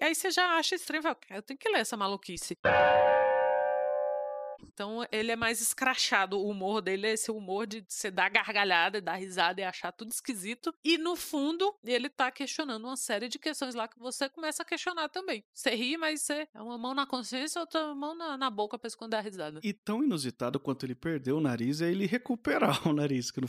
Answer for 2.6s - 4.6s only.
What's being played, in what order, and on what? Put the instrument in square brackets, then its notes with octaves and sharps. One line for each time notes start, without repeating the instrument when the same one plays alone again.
[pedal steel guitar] C5 D5 F#5 G#5 A#5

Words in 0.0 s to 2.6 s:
aí você já acha estranho. Fala, eu tenho que ler essa maluquice.